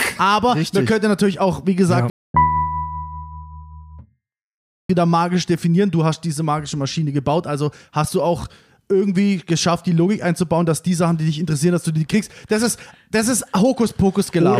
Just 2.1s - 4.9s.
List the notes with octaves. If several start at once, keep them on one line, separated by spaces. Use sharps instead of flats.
D#2 B5